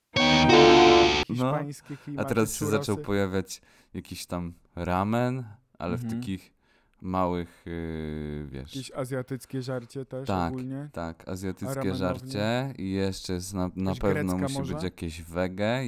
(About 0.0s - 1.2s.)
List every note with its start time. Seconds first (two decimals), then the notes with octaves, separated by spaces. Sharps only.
0.17 D#2 B3 D#4 C#5 G5
0.49 D3 F4 F#4 A4